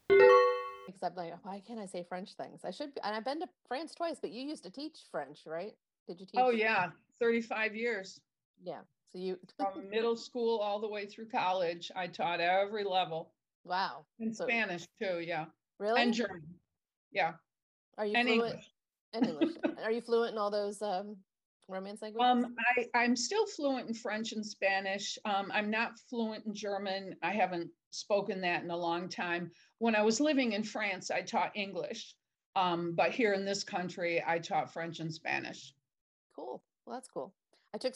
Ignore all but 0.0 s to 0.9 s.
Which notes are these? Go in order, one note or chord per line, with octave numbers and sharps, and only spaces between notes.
G4
B4
C#6